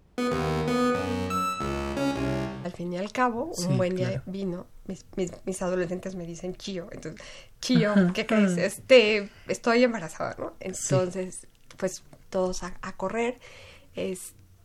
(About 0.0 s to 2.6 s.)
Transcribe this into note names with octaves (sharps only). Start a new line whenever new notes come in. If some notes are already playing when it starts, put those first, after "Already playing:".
B3
D#2
B3
F#2
E6
C#2
C#4
C2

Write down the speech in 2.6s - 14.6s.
al fin y al cabo, un buen día vino, mis, mis, adolescentes me dicen chío, entonces, chío, ¿qué crees? Este, estoy embarazada, ¿no? Entonces, pues todos a, correr. Es,